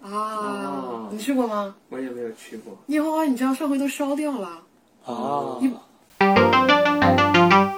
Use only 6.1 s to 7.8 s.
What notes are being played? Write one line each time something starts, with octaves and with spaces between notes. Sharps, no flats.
G3 G4
G2 F3 A#3 A#4
C4 C5
D4 D5
D4
G2 F3 C4
D4
F3 F4
G3 G4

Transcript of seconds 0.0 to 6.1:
啊，你去过吗？我也没有去过。拈花湾，你知道上回都烧掉了。啊，你